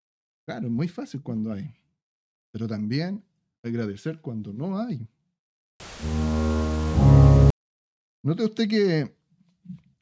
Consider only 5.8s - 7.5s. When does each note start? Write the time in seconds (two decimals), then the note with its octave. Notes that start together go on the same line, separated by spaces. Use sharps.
6.01 D#2
6.95 C#2 G#2 C#3 C4